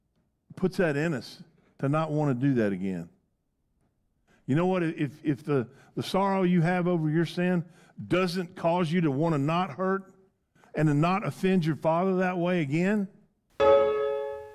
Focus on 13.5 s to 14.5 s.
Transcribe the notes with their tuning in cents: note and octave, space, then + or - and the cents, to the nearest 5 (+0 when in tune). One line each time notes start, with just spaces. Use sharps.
G#4 +45 C#5 +0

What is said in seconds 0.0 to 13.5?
puts that in us to not want to do that again. You know what? If, if the, the sorrow you have over your sin doesn't cause you to want to not hurt and to not offend your father that way again,